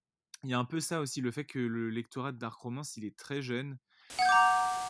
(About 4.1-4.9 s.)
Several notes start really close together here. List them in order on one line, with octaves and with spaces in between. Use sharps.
F#5 G#6 G6 D6 A#5